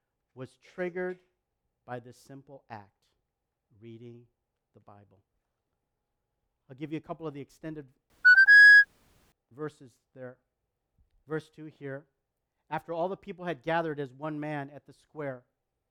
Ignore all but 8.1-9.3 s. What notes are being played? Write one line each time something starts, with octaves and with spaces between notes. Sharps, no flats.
F#6
G6
G#6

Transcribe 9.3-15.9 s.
verses there. Verse 2 here. After all the people had gathered as one man at the square,